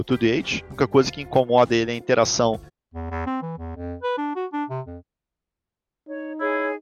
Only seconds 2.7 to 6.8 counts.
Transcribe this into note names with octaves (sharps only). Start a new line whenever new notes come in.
E2
E2
C4
E3
E2
F2
B4
D4
F#4
D4
C3
F2
D#4 C#5
E4 G#4 C#5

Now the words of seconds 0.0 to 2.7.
do. A única coisa que incomoda ele é a interação